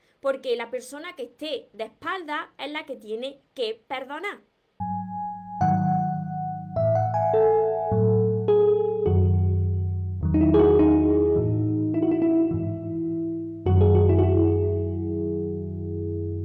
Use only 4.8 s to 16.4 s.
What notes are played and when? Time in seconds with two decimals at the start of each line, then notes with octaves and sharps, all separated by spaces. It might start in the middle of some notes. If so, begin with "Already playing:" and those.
Already playing: G#2 F#3 G#5
5.61 G#2 D#3 F#3 F#5
6.76 A2 E3 E5
6.95 F#5
7.14 G#5
7.34 A4
7.92 A2 F#3
8.48 G#4
9.06 F#2 D#3 F#3 F#4
10.21 E2 D#3 F#3
10.34 D#4
10.41 E4
10.54 G#4
10.59 F#4
10.79 D#4
11.36 A2 E3
11.94 E4
12.02 F#4
12.11 E4
12.22 E4
12.51 G#2 E3
13.66 F#2 D#3 F#3 F#4
13.81 G#4
13.95 F#4
14.09 E4
14.19 F#4
14.23 E4